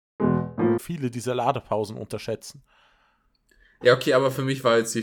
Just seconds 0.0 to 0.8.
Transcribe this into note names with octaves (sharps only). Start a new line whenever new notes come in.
E2 B2 G#3
A2 F3 A#3